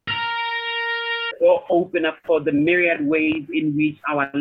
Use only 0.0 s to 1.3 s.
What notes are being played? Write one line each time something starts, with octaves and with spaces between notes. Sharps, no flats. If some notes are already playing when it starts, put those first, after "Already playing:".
A#4 A#5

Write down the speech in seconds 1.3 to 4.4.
door opener for the myriad ways in which our